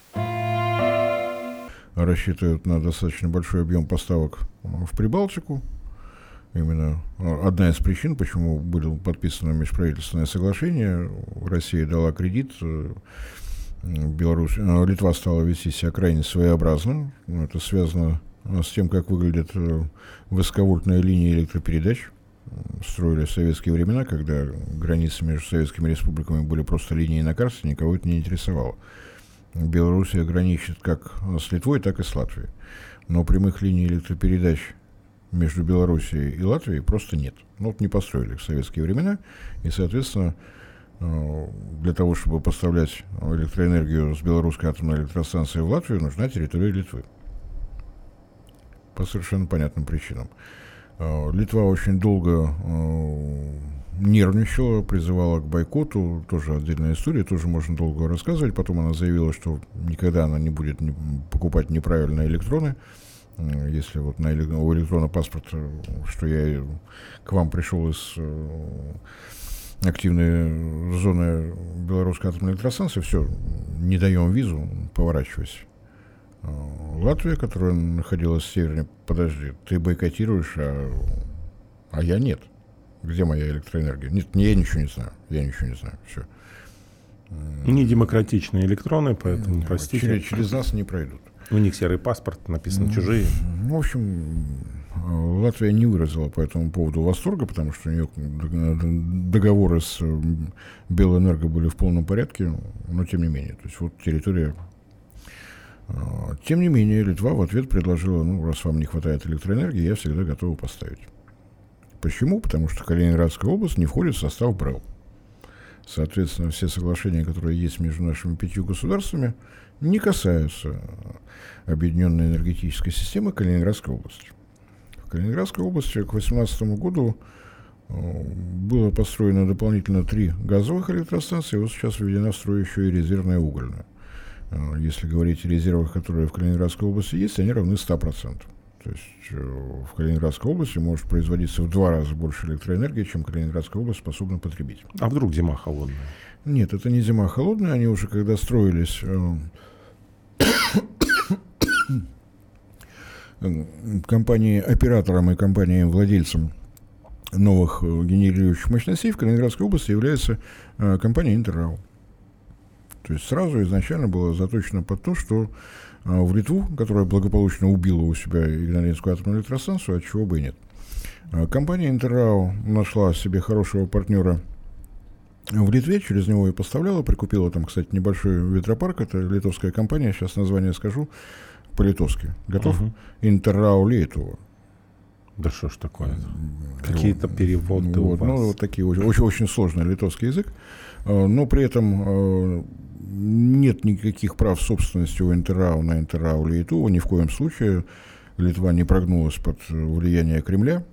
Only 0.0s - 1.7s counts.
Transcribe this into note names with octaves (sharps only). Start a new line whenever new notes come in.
A2 F4
B3 D5 E5